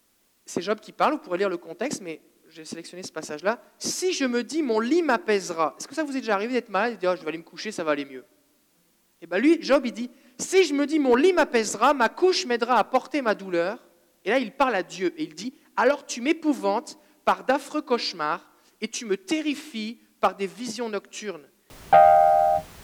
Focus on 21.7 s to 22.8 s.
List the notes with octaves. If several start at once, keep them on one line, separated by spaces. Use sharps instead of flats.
D#5 F5 G5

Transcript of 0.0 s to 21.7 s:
c'est Job qui parle, vous pourrez lire le contexte, mais j'ai sélectionné ce passage-là. Si je me dis, mon lit m'apaisera, est-ce que ça vous est déjà arrivé d'être malade et de dire, oh, je vais aller me coucher, ça va aller mieux? Et eh bien lui, Job, il dit, si je me dis, mon lit m'apaisera, ma couche m'aidera à porter ma douleur, et là il parle à Dieu, et il dit, alors tu m'épouvantes par d'affreux cauchemars, et tu me terrifies par des visions nocturnes.